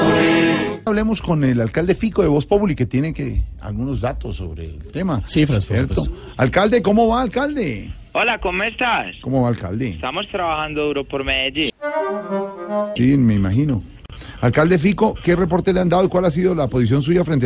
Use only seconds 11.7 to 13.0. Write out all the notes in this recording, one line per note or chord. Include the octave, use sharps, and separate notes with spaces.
D4
D#4
G4
G#3
F3
G3
F3
G#3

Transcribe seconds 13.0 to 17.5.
Sí, me imagino. Alcalde Fico, ¿qué reporte le han dado y cuál ha sido la posición suya frente